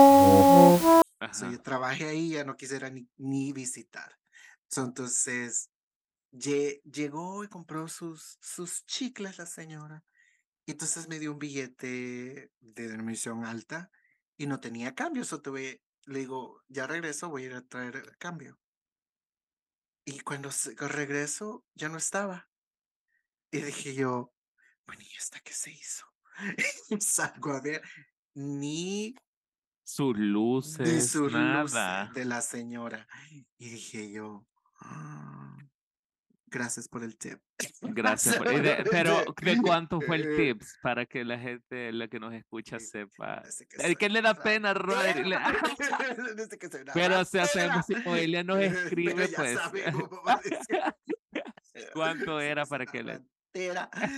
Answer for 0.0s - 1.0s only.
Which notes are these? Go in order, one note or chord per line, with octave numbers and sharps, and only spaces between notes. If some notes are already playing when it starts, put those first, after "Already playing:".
Already playing: C#4
G2
F3
E4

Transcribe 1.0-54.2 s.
So, yo trabajé ahí, ya no quisiera ni, ni visitar. So, entonces, lle- llegó y compró sus, sus chicles la señora. Y entonces me dio un billete de denominación alta y no tenía cambio. So, tuve, le digo, ya regreso, voy a ir a traer el cambio. Y cuando regreso, ya no estaba. Y dije yo, bueno, ¿y esta qué se hizo? Y salgo a ver, ni Sus de luces, sus luces nada. de la señora. Y dije yo, "Ah, gracias por el tip. Gracias. por- de- pero, ¿de cuánto fue el tips para que la gente, la que nos escucha, Sí, sepa? Que El que le da pena, Rodri. le- que soy Pero, o sea, sabemos si Noelia nos escribe, ya pues. ¿Cuánto era para que le- ratera.